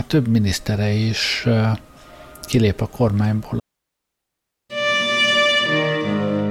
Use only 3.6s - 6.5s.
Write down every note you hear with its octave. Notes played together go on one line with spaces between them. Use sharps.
D5
D#3
G#2